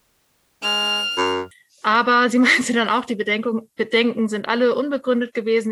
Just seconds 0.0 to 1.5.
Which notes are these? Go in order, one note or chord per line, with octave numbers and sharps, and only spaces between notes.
G#3 F6
F#2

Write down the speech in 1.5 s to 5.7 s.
Aber sie meinte dann auch, die Bedenkung, Bedenken sind alle unbegründet gewesen.